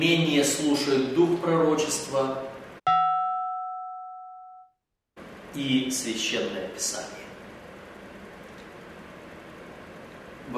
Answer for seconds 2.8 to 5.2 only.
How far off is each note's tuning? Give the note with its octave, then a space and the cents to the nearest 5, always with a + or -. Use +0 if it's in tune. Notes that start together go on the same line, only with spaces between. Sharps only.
F#5 +0 E6 +0